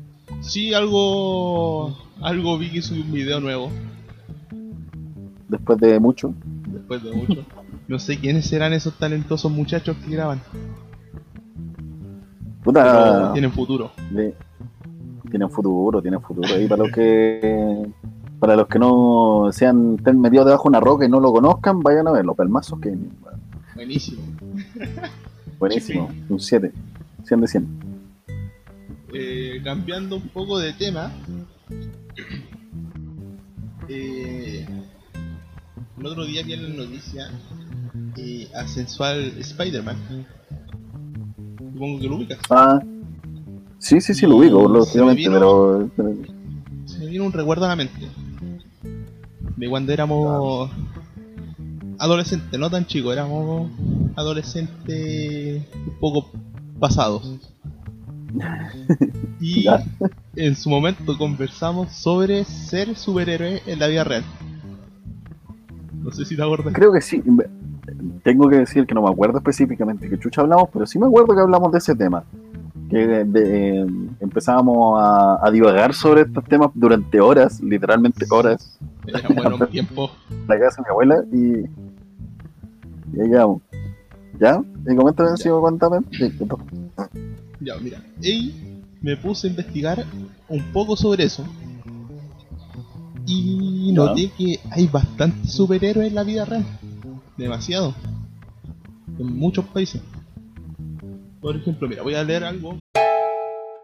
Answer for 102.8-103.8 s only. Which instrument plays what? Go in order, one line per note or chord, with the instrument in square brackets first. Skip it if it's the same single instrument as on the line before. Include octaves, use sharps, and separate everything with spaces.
[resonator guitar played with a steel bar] A4 E5 G5 G#5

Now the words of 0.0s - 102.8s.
Sí, algo, algo vi que subí un video nuevo, Después de mucho. después de mucho. No sé quiénes serán esos talentosos muchachos que graban, Puta. tienen futuro. Le- tienen futuro, tienen futuro. Y para los que para los que no sean estén metidos debajo de una roca y no lo conozcan, vayan a verlo. Pelmazos que Buenísimo. buenísimo. Un 7. 100 de 100. Eh, cambiando un poco de tema, eh, el otro día vi en la noticia eh, a sensual Spider-Man. Supongo que lo ubicas. Ah. Sí, sí, sí, lo ubico, lógicamente, pero- Se me vino un recuerdo a la mente de cuando éramos adolescentes, no tan chicos, éramos adolescentes un poco pasados. Y en su momento conversamos sobre ser superhéroe en la vida real. No sé si te acuerdas. creo que sí. Tengo que decir que no me acuerdo específicamente que chucha hablamos, pero sí me acuerdo que hablamos de ese tema. Que de- eh, empezábamos a, a divagar sobre estos temas durante horas, literalmente horas. Era buenos tiempos. la casa de mi abuela y, y ahí quedamos. ¿Ya? Y coméntame encima, cuéntame. Ya, mira, y me puse a investigar un poco sobre eso. Y noté que hay bastantes superhéroes en la vida real. demasiado. En muchos países. Por ejemplo, mira, voy a leer algo